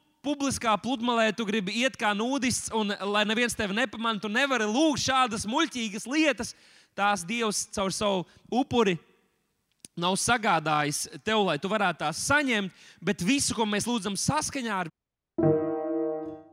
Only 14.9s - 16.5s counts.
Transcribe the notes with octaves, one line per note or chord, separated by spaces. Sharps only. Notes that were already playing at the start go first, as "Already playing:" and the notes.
D#3 E4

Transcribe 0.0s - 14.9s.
publiskā pludmalē tu gribi iet kā nūdists, un lai neviens tevi nepamanītu, tu nevari lūgt šādas muļķīgas lietas, tās Dievs caur savu upuri nav sagādājis tev, lai tu varētu tās saņemt, bet visu, ko mēs lūdzam, saskaņā ar